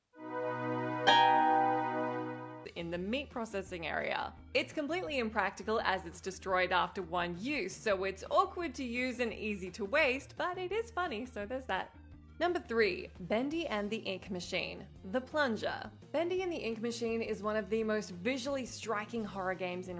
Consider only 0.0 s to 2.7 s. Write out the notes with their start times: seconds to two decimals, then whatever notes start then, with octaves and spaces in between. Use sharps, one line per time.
0.13 B2 D#4 B4
1.07 G5 G#5 A#5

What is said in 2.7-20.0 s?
in the meat processing area. It's completely impractical as it's destroyed after one use, so it's awkward to use and easy to waste, but it is funny, so there's that. Number 3 Bendy and the Ink Machine The Plunger. Bendy and the Ink Machine is one of the most visually striking horror games in